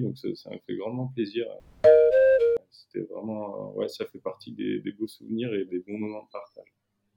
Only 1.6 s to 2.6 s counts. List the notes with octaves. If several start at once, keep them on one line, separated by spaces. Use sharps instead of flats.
A#4 D#5
C5
A#4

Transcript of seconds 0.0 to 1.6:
donc ça, m'a fait grandement plaisir.